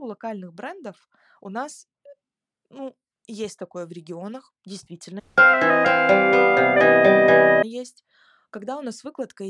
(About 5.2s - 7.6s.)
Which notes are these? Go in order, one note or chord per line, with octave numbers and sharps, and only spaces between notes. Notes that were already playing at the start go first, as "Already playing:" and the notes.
C4 F5
E5
E3
D#5
C4 F5
G3
B3
C3
D5
E3 D#5
G3
E3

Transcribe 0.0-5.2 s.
у локальных брендов у нас, ну, есть такое в регионах, действительно